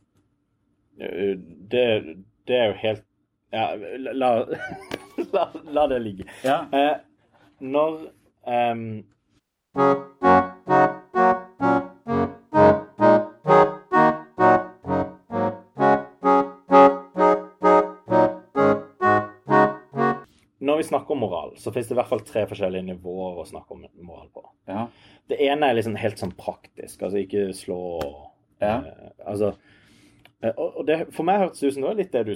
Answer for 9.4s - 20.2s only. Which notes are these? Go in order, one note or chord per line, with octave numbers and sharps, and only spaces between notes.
C#3 F#3 C#4 G#4
F#2 F#3 A#3 C#4 F#4
C#3 F#3 D#4 F#4
F#3 A#3 F#4
A#2 F#3 C#4
F#2 C#3 A#3
F#2 C#3 G#3 D#4
A#2 G#3 D#4
D#3 F#3 D#4 G#4
D#3 A#3 D#4 F#4
A#2 F#3 D#4 F#4
F#2 C#3 F#3 D#4
G#2 F#3 A#3
C#3 G#3 C#4 F#4
F#3 C#4 G#4
F#3 C#4 G#4
F#3 D#4 G#4
F#3 D#4 G#4
A#2 F#3 D#4
G#2 D#3 G#3 C#4 G#4
G#2 G#3 F#4
C#3 G#3 D#4 F#4
C#3 A#3 F#4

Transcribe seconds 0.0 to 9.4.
Eh, Det, det er jo helt Ja, la, la, la det ligge. Ja. Eh, når, ehm,